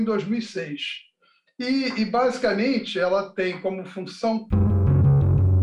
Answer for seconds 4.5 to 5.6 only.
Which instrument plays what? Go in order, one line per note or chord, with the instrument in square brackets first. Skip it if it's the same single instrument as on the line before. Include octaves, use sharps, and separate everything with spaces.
[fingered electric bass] F#2 G#3
F#2
C#3
C#3
F#2
F#2